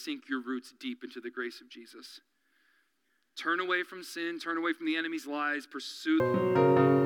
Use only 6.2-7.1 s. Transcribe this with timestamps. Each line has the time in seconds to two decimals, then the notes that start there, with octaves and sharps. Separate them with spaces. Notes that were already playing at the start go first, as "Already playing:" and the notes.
Already playing: B2 C5
6.34 F#3
6.55 C#3 A#4
6.76 C#3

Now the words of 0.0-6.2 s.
sink your roots deep into the grace of Jesus. Turn away from sin, turn away from the enemy's lies, pursue